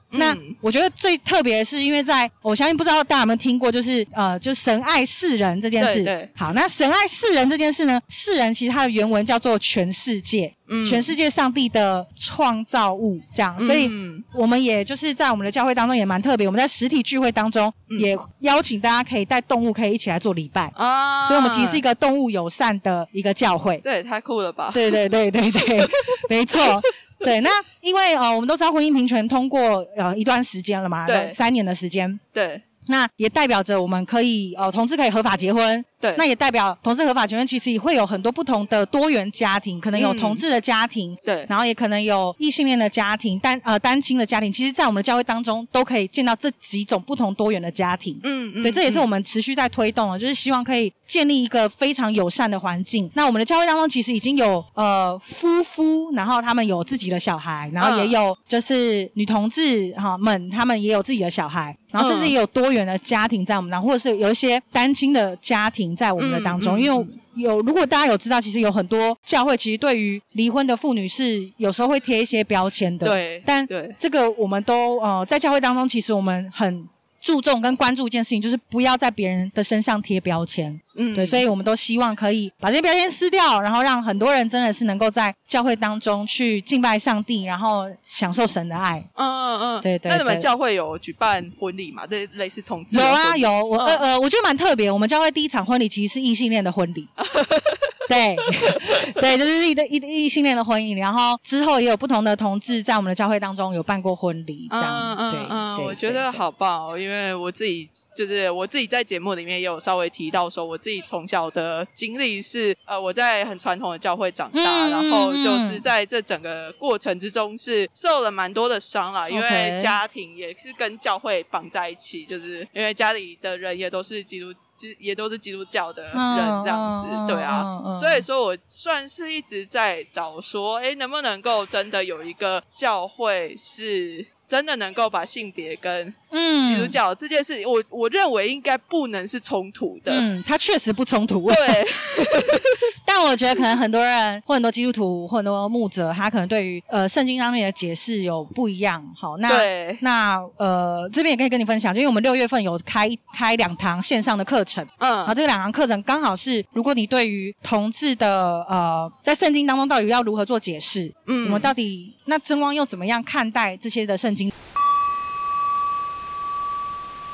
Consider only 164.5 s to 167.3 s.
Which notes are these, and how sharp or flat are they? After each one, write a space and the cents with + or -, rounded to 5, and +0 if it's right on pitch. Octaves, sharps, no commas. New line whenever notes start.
D6 -40